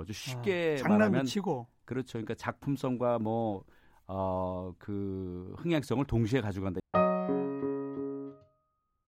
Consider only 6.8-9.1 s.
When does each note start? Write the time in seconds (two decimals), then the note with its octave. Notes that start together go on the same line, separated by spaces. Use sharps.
6.94 F#3 D#5 D#6
7.28 C#3
7.62 C#3
7.97 C#3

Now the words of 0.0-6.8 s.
좀 쉽게 어, 장난도 말하면 치고 그렇죠. 그러니까 작품성과 뭐 어, 그 흥행성을 동시에 가져간다.